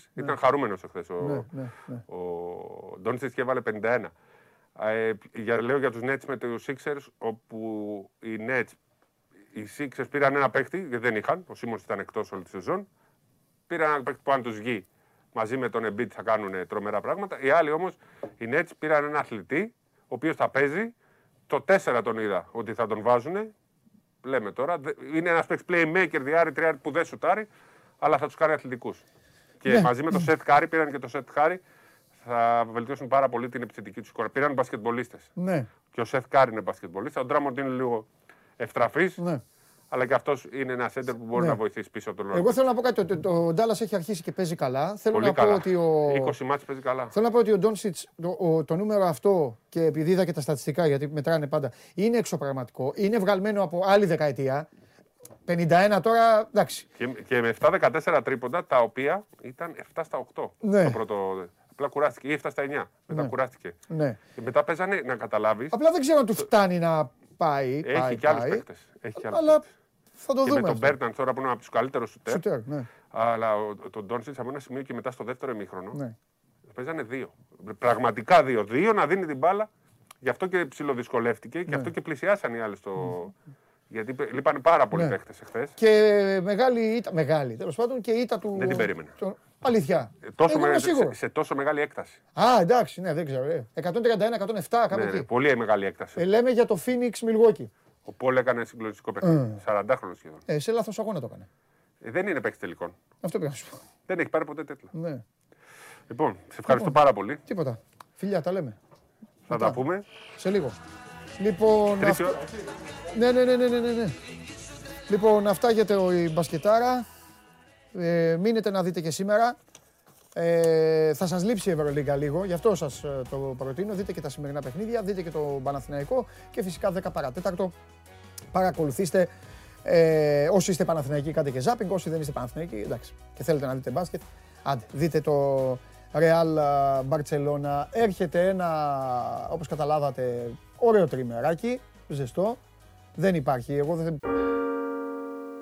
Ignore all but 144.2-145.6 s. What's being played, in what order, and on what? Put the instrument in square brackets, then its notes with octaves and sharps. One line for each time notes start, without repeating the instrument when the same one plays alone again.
[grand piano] A#3 C#4 G4 A#4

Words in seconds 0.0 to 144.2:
ήταν χαρούμενος εχθές. Ο, Ναι, ναι, ναι. ο Ντόντσιτς και έβαλε 51. Ε, για, λέω για τους Nets με του Sixers, όπου οι Nets, οι Sixers πήραν ένα παίχτη, γιατί δεν είχαν, ο Σίμονς ήταν εκτός όλη τη σεζόν. Πήραν ένα παίχτη που αν τους βγει μαζί με τον Embiid θα κάνουν τρομερά πράγματα. Οι άλλοι όμως, οι Nets πήραν ένα αθλητή, ο οποίος θα παίζει. Το 4 τον είδα ότι θα τον βάζουν. Λέμε τώρα. Δε- Είναι ένας παίχτη playmaker, διάρρη, τριάρη που δεν σουτάρει, αλλά θα τους κάνει αθλητικούς. Και Ναι. μαζί με το Seth Curry, πήραν και το Seth Curry, θα βελτιώσουν πάρα πολύ την επιθετική τους εικόνα. Πήραν μπασκετμπολίστες. Ναι, Και ο Seth Curry είναι μπασκετμπολίστας. Ο Ντράμοντ είναι λίγο ευτραφής, ναι. Αλλά και αυτός είναι ένα center που μπορεί Ναι. να βοηθήσει πίσω από τον Εγώ θέλω να πω κάτι. Το, το Ντάλλα έχει αρχίσει και παίζει καλά. Θέλω Πολύ να καλά. πω ότι ο. 20 μάτς παίζει καλά. Θέλω να πω ότι ο Ντόνσιτ, το, ο- το νούμερο αυτό και επειδή είδα και τα στατιστικά γιατί μετράνε πάντα, είναι εξωπραγματικό. Είναι βγαλμένο από άλλη δεκαετία. 51 τώρα, εντάξει. Και, και με 7-14 τρίποντα, τα οποία ήταν 7 στα 8. Ναι. Το πρώτο, απλά κουράστηκε. Ή 7 στα 9. Μετά Ναι. κουράστηκε. Ναι. Και μετά παίζανε, να καταλάβεις. Απλά δεν ξέρω αν του φτάνει να πάει. Έχει πάει, και άλλους πάει. παίχτε. Έχει και άλλους Αλλά παίκτες. Θα το και δούμε. με τον αυτό. Μπέρναν τώρα που είναι από τους καλύτερους σουτέρ. Σουτέρ, ναι. Αλλά ο- τον Ντόνσιτ από ένα σημείο και μετά στο δεύτερο ημίχρονο ναι. παίζανε δύο. Πραγματικά δύο. Δύο να δίνει την μπάλα. Γι' αυτό και ψιλοδυσκολεύτηκε και Ναι. αυτό και πλησιάσαν οι άλλοι στο. Γιατί πε- λείπανε πάρα πολλοί Ναι. παίχτε εχθές. Και μεγάλη ήττα, μεγάλη τέλος πάντων και η ήττα του. Δεν την περίμενα. το- Αλήθεια. Τόσο Εγώ είμαι με- σίγουρος. σε, σε τόσο μεγάλη έκταση. Α, εντάξει, ναι, δεν ξέρω. ε. 131-107, κάπου Ναι, εκεί. ναι, πολύ μεγάλη έκταση. Ε, λέμε για το Phoenix Milwaukee. Ο Πολ έκανε συγκλονιστικό παιχνίδι. 40 χρόνια σχεδόν. Ε, σε λάθος αγώνα το έκανε. Ε, δεν είναι παίκτης τελικών. Αυτό πήγα να σου πω. Δεν έχει πάρει ποτέ τέτοια. Ναι. Λοιπόν, σε ευχαριστώ πάρα πολύ. Τίποτα. Φιλιά, τα λέμε. Θα τα πούμε. Σε λίγο. Λοιπόν, Τρεις αυτό- ώρα. ναι, ναι, ναι, ναι, ναι, ναι, ναι. Λοιπόν, αυτά για το η μπασκετάρα. Ε, μείνετε να δείτε και σήμερα. Ε, θα σας λείψει η Ευρωλίγκα λίγο, γι' αυτό σας ε, το προτείνω. Δείτε και τα σημερινά παιχνίδια, δείτε και το Παναθηναϊκό και φυσικά 10 παρατέταρτο. Παρακολουθήστε. Ε, όσοι είστε Παναθηναϊκοί κάντε και ζάπινγκ, όσοι δεν είστε Παναθηναϊκοί, εντάξει. Και θέλετε να δείτε μπάσκετ, άντε, δείτε το Real ε, Barcelona. Έρχεται ένα, όπως καταλάβατε, ωραίο τριμεράκι, ζεστό. Δεν υπάρχει, εγώ δεν,